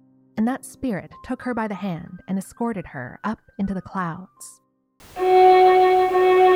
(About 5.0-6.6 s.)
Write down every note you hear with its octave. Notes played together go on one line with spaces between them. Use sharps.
F#4
F#4